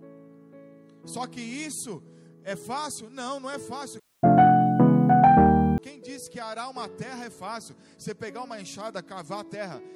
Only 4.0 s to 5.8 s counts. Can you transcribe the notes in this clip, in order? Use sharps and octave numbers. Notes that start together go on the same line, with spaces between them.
C3 F3 A3 D4 F5
F#5
C#3 E3 G#3 B3
F#5
G5
D#2 D#3 G3 A#3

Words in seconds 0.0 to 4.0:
Só que isso é fácil? Não, não é fácil.